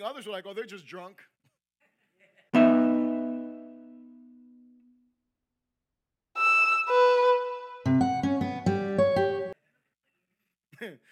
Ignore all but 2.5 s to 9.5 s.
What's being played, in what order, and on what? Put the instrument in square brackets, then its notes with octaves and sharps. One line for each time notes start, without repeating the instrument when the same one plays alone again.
[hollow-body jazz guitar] B3 D#4 E5
[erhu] E6
B4
[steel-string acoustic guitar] C3
F#5
C#4
B3
G3
C#5
G4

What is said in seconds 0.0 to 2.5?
Others were like, Oh, they're just drunk.